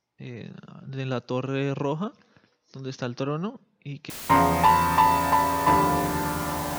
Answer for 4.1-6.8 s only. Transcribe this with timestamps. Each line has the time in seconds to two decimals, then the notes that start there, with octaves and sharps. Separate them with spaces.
4.30 E2 C#3 F3 A#5 C6
4.64 A5 B5
4.98 A5 B5
5.32 A5 B5
5.67 F1 D#2 D3 F3 A5 B5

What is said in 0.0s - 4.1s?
eh, de la torre roja, donde está el trono, y que